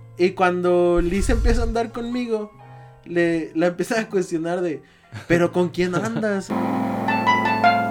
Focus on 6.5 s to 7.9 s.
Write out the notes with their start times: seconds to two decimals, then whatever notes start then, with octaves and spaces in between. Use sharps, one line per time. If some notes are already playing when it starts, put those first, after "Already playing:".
Already playing: A2 G3 C4 E4
7.08 A5
7.27 B5
7.45 A5
7.64 F5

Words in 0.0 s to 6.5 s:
y cuando Liz empieza a andar conmigo, le, la empieza a cuestionar de, ¿pero con quién andas?